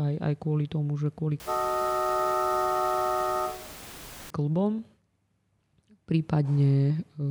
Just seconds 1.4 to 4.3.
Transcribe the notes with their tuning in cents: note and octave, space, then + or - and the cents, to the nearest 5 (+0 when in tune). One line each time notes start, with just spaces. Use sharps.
F#4 +0 A4 +0 D#5 +0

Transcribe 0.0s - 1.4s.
aj, aj kvôli tomu, že kvôli